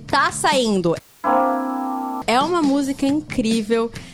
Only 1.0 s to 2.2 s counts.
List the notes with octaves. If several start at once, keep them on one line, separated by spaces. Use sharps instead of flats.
A#3 C4 D4 E4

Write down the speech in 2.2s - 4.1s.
É uma música incrível